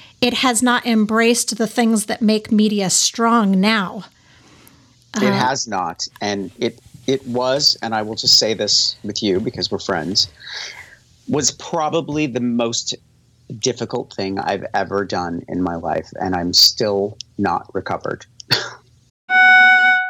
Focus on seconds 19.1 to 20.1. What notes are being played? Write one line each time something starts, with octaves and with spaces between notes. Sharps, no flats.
F#5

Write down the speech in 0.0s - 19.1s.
it has not embraced the things that make media strong now. It uh, has not, and it it was, and I will just say this with you because we're friends, was probably the most difficult thing I've ever done in my life, and I'm still not recovered.